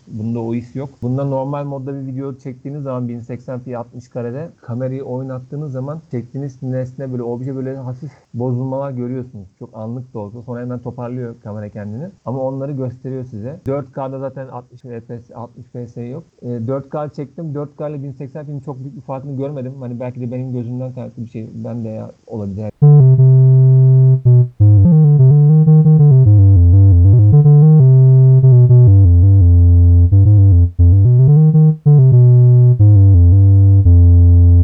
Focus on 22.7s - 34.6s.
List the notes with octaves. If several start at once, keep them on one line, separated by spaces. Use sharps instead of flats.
D3
C3
C3
B2
G#2
G2
F3
D#3
D3
C3
D3
D#3
D#3
D#3
D3
C3
G#2
G2
F2
G2
F2
G2
B2
G#2
D3
D3
D#3
C3
C3
B2
B2
G2
F2
G2
F2
G2
G#2
G2
F2
F2
G2
B2
C3
D3
D#3
D#3
D3
C3
B2
G#2
G2
F2
G2
F2